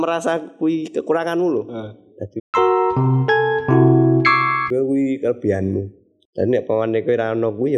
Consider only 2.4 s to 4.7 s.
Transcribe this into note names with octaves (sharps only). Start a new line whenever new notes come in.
F#4 A#4 A#5 C6 E6
C3
A4 G#5 G#6
C3 E4 F#4
C#6 D6 E6 G#6 C7 C#7